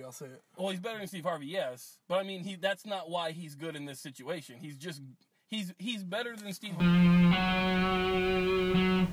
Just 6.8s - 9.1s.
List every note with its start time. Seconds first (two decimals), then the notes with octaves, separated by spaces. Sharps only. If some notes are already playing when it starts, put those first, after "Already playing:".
Already playing: F3
7.31 F#3
8.74 F#3